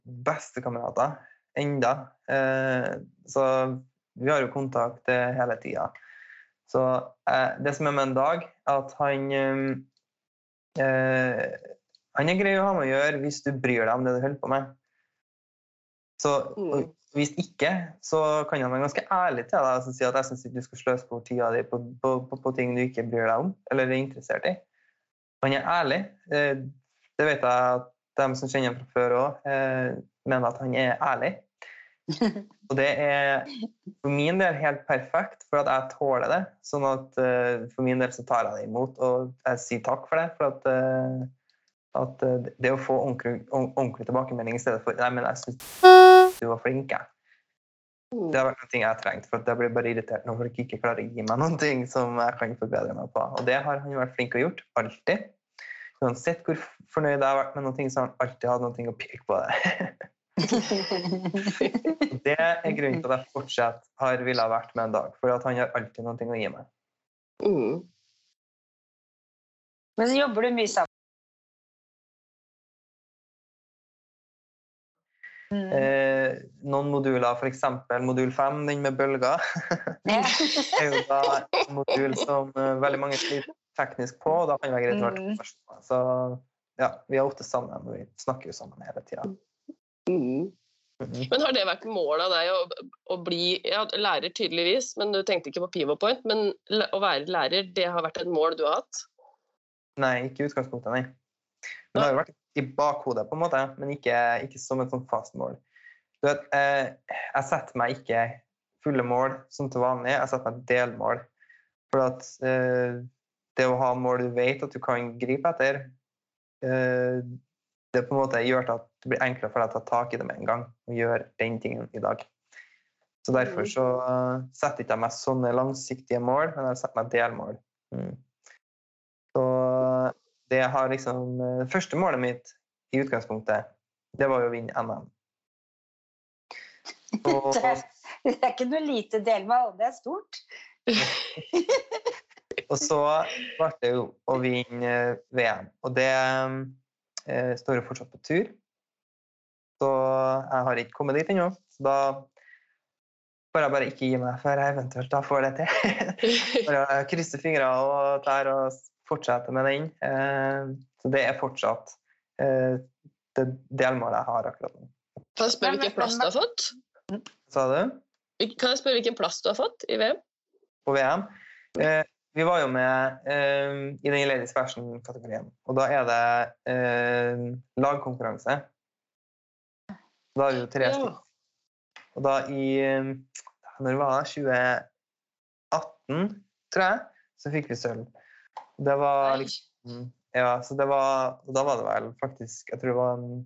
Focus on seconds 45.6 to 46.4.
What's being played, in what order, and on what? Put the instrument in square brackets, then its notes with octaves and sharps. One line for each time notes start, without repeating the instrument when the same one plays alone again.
[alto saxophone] F#4